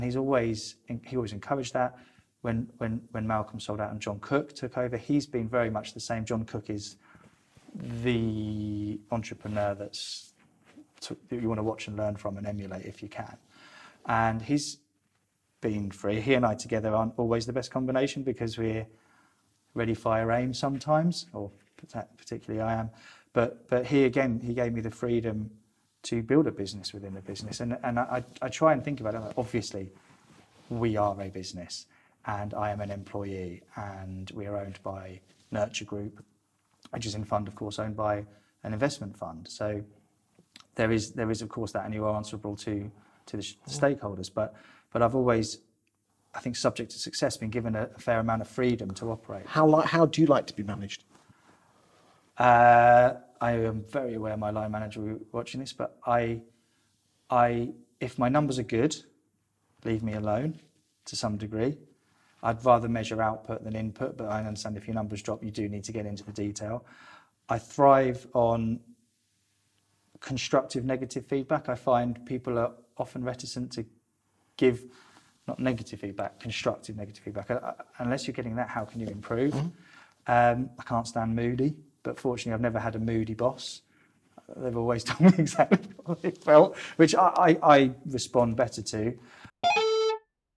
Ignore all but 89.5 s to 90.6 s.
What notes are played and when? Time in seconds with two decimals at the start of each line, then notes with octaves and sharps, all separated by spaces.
89.64 F5
89.70 G#5
89.76 A4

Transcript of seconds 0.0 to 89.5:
he's always, he always encouraged that. When, when, when Malcolm sold out and John Cook took over, he's been very much the same. John Cook is the entrepreneur that's to, that you want to watch and learn from and emulate if you can. And he's been free. He and I together aren't always the best combination because we're ready, fire, aim sometimes, or particularly I am. But but he again, he gave me the freedom to build a business within a business, and and I, I try and think about it. Like, obviously, we are a business, and I am an employee, and we are owned by Nurture Group, which is in fund, of course, owned by an investment fund. So there is there is of course that, and you are answerable to to the sh- stakeholders. But but I've always, I think, subject to success, been given a, a fair amount of freedom to operate. How, li- how do you like to be managed? Uh, I am very aware my line manager will be watching this, but I, I, if my numbers are good, leave me alone to some degree. I'd rather measure output than input, but I understand if your numbers drop, you do need to get into the detail. I thrive on constructive negative feedback. I find people are often reticent to give not negative feedback, constructive negative feedback. Uh, unless you're getting that, how can you improve? Mm-hmm. Um, I can't stand moody, but fortunately, I've never had a moody boss. They've always told me exactly what they felt, which I, I, I respond better to.